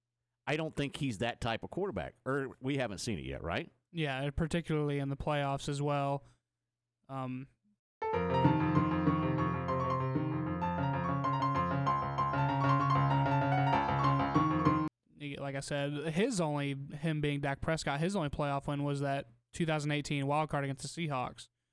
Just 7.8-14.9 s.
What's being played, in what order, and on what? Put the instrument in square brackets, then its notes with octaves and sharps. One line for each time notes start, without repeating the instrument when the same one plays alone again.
[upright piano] A4
F2 A#4
C3 A#5
D#3 A5
F2
D#3 C6
F2
D#3 C#6
C3
F2 C#6
F2
C3 C6
C3 C#6
C6
C3
D#3
F2
F2
F2 A5
C#3 A#5
F2
C#3 C#6
C#3 C6
A#5
C#3 C6
F2 C6
C#3
C#2 C6
C#2
C#2 C6
C#3 A5
C#3 A#5
C#3 C#6
C6
C#3 C#6
C6
C#2
C#3 A#5
C#3
A5
C#3
F#5
C#3
A#5
C#2 A5
C#2
C#6
C#3 C6
C#2
D#3 C#6
F2
C#6
D#3 C6